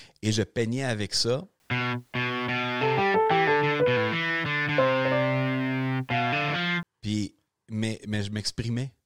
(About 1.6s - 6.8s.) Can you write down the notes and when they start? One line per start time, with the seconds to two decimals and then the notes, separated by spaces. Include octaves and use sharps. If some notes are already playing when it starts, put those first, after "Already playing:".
1.71 B2
2.15 B2
2.49 B2
2.81 C3 A4
2.97 G3 G4
3.14 A4
3.30 E3 G4
3.47 D3 A4
3.63 D3
3.80 B4
3.87 B2
3.97 A2
4.12 E3
4.46 D3
4.69 D3
4.78 C3 C5
5.05 C5
5.12 D5
6.10 B2 F5
6.32 D3
6.48 E3
6.54 F3